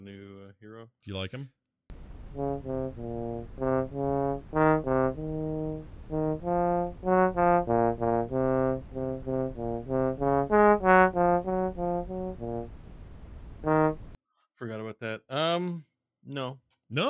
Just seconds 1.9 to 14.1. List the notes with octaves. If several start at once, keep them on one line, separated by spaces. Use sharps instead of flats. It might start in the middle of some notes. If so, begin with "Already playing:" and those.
C#3
C3
A#2
C3
C#3
D#3
C3
D#3
D#3
F3
F#3
F3
A#2
A#2
C3
C3
C3
A#2
C3
C#3
G#3
F#3
F3
F#3
F3
F#3
A#2
D#3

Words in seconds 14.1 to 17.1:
Forgot about that. Um, no, No.